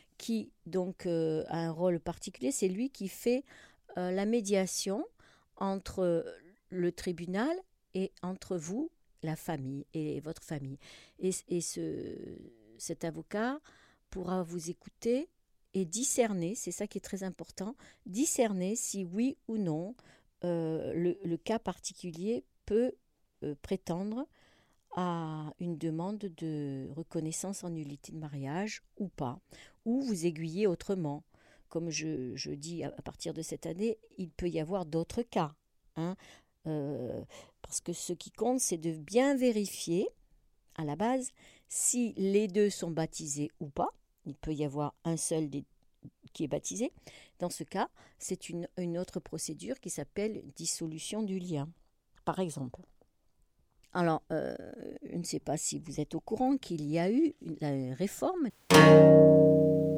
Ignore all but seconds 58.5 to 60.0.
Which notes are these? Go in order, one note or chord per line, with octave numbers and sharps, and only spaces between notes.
F#2 D#3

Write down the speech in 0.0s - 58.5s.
qui donc a un rôle particulier. C'est lui qui fait la médiation entre le tribunal et entre vous la famille et votre famille. Et, ce, cet avocat pourra vous écouter et discerner, c'est ça qui est très important, discerner si oui ou non euh, le, cas particulier peut euh, prétendre à une demande de reconnaissance en nullité de mariage ou pas, ou vous aiguiller autrement. Comme je, dis à, partir de cette année, il peut y avoir d'autres cas. Hein. Euh, parce que ce qui compte, c'est de bien vérifier à la base si les deux sont baptisés ou pas. Il peut y avoir un seul qui est baptisé. Dans ce cas, c'est une, autre procédure qui s'appelle dissolution du lien, par exemple. Alors, euh, je ne sais pas si vous êtes au courant qu'il y a eu la réforme